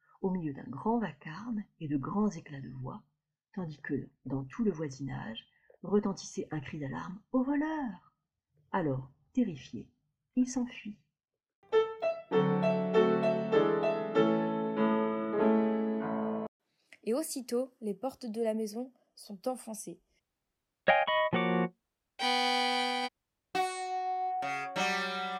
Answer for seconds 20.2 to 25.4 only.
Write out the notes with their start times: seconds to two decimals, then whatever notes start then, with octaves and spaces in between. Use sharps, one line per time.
20.88 C#5 D#5 F5 G5 G#5
21.07 D#5 B5 C#6
21.33 F3 A#3 F#4 C#5 D6
22.20 B3 G5
23.55 F#4
24.42 C#3
24.76 F#3 G3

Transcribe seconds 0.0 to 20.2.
au milieu d'un grand vacarme et de grands éclats de voix, tandis que, dans tout le voisinage, retentissait un cri d'alarme Au voleur Alors, terrifié, il s'enfuit. Et aussitôt, les portes de la maison sont enfoncées.